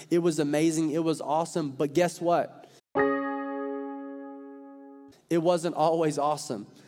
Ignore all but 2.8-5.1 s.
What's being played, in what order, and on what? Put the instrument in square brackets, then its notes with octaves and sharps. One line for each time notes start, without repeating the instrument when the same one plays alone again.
[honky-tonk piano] C#4 G#4 D#6 A#6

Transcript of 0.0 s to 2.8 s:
It was amazing. It was awesome. But guess what?